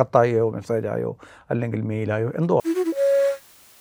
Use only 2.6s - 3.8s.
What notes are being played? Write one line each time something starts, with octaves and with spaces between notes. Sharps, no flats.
E4
F#4
E4
C#5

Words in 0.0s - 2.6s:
കത്തായോ മെസ്സേജായോ അല്ലെങ്കിൽ മെയിലായോ എന്തോ